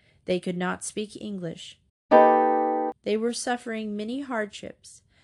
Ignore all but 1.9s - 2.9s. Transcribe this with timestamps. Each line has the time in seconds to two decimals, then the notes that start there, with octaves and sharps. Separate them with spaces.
2.11 A#3 D#4 G4 A4 B4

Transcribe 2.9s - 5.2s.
They were suffering many hardships.